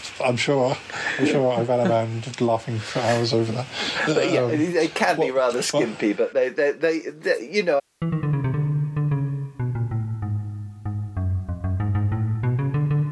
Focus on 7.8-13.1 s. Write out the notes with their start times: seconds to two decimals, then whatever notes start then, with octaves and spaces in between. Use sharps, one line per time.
8.02 E3
8.12 D#3
8.23 D3
8.33 C#3
8.44 C3
8.54 D3
8.97 D3
9.11 C#3
9.60 B2
9.75 A#2
9.91 A2
10.22 G#2
10.85 G#2
11.17 F#2
11.49 F2
11.64 F#2
11.80 G#2
11.95 G#2
12.12 A2
12.43 B2
12.59 C#3
12.74 D3
12.91 D3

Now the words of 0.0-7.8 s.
I'm sure. I'm sure I've had a man just laughing for hours over that. But yeah, Um, they can be rather skimpy, but they, they, they, they, you know,